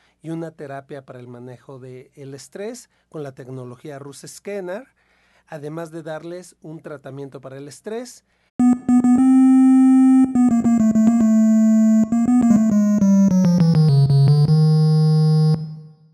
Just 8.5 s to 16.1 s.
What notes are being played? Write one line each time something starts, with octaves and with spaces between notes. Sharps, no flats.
B3
B3
B3
C4
B3
A#3
A#3
A3
A3
A#3
A3
A#3
B3
A#3
G#3
A3
G#3
G3
F#3
F3
E3
D#3
C#3
C#3
D3
D#3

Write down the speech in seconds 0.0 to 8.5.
y una terapia para el manejo del el estrés con la tecnología Rus Scanner, además de darles un tratamiento para el estrés.